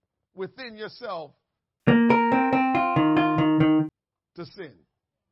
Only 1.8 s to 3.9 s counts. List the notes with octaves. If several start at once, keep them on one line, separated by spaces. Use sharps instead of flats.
A#3
A#4
C4
C4
F4
D#3
F4
D#3
D#3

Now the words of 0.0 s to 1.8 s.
within yourself